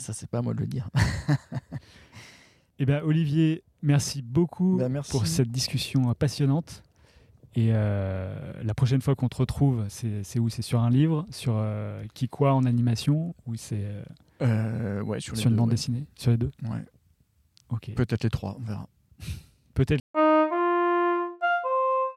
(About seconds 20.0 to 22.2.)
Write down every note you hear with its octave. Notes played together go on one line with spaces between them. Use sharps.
D#4
F4
F5
C5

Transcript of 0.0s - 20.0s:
ça, c'est pas à moi de le dire. Eh ben, Olivier, merci beaucoup Ben, merci. pour cette discussion passionnante. Et euh, la prochaine fois qu'on te retrouve, c'est où? C'est sur un livre? Sur euh, qui quoi en animation? Ou c'est euh, Euh, ouais, sur, sur, les une deux, bande ouais. dessinée? Sur les deux? Ouais. Ok. Peut-être les trois, on verra. Peut-être